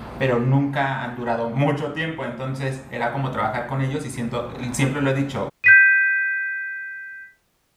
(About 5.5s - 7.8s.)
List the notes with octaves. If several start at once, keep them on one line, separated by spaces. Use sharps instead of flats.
G6 B6 D#7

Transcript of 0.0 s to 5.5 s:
pero nunca han durado mucho tiempo. Entonces, era como trabajar con ellos y siento, siempre lo he dicho,